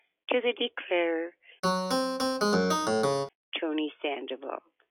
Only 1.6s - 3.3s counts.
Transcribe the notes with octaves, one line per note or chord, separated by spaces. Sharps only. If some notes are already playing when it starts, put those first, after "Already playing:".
F#3
C4
C4
G#3
F#2
D#4
A2
C#3